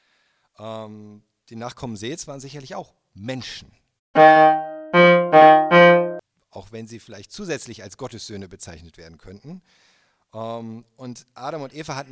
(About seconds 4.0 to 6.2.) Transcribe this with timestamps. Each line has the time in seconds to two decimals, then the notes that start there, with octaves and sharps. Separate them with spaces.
4.16 D#3
4.94 F3
5.33 D#3
5.72 F3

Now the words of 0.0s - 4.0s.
Ähm, die Nachkommen Seths waren sicherlich auch Menschen,